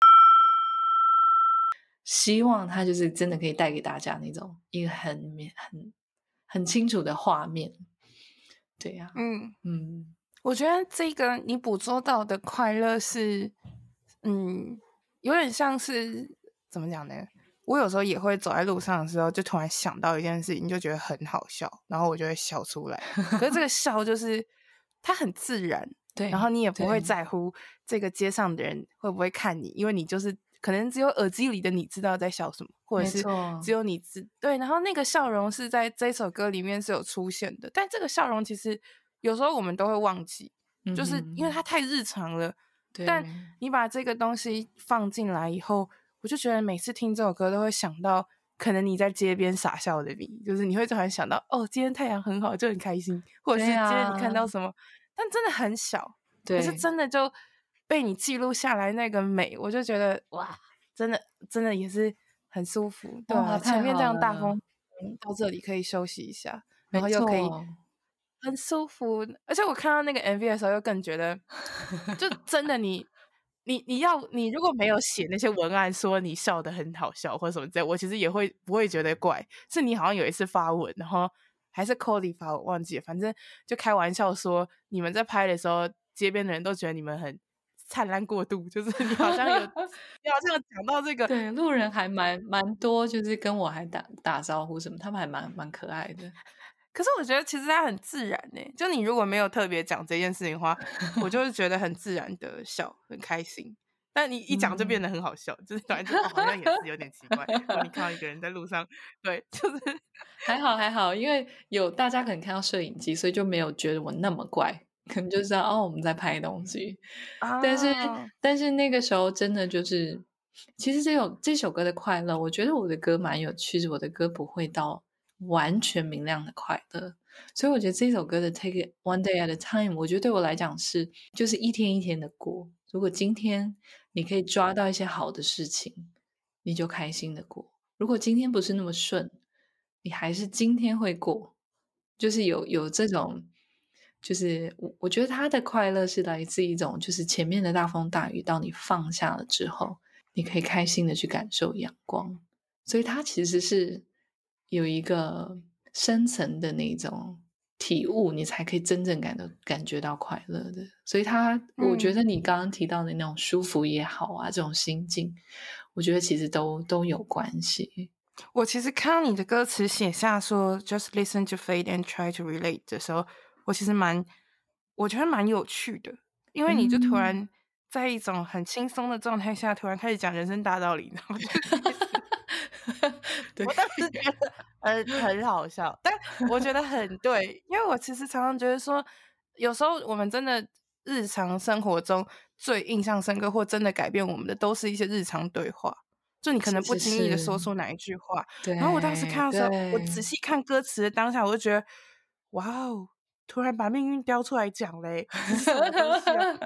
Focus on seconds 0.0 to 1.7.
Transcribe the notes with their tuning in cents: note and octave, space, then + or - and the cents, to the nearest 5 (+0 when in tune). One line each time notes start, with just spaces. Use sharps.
E6 +25